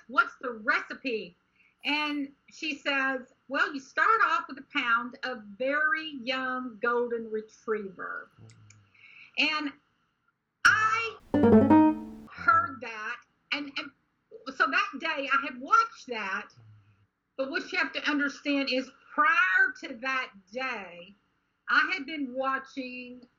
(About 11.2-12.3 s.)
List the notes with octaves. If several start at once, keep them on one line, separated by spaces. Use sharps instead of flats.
D4
A#3
A3
C#4
D#4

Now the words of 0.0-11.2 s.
What's the recipe?" And she says, "Well, you start off with a pound of very young golden retriever." And I